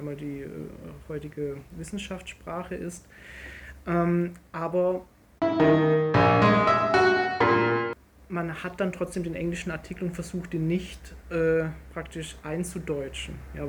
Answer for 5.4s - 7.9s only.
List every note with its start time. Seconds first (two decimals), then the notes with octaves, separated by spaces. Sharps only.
5.42 E4
5.60 D#3
6.14 A#1
6.42 G#3
6.67 E5
6.94 F#4
7.40 A#2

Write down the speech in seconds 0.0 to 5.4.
einmal die äh, heutige Wissenschaftssprache ist. Ähm, aber